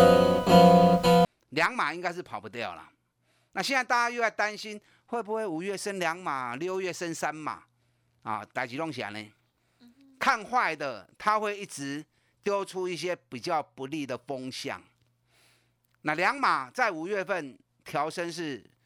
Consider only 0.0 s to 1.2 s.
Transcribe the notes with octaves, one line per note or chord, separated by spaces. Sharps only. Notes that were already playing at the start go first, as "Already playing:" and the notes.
Already playing: F#2 F3 B3 B4 D#5
F#2 F3 B3
F3 B3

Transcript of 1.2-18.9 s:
两码应该是跑不掉了，那现在大家又在担心会不会五月升两码，六月升三码啊？大吉隆祥呢？看坏的他会一直丢出一些比较不利的风向。那两码在五月份调升是